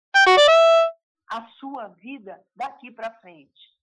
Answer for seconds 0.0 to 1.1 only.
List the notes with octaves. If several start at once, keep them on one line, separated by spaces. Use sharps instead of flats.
G5
F#4
D5
E5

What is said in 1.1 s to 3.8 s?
a sua vida daqui para frente.